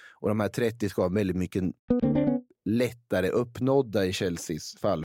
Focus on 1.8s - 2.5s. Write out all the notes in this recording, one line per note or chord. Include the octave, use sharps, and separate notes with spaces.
B3
D2 D3 A#3 C4
C4 D4
B3 C#4